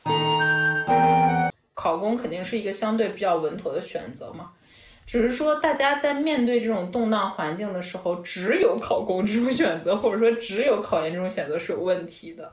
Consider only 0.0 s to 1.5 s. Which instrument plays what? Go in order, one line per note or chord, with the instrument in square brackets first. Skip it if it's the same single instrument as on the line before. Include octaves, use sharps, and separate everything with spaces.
[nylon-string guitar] D#3 A4 [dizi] A#5
[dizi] G6
[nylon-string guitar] E2 C4 A#4 [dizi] G5
[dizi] F#5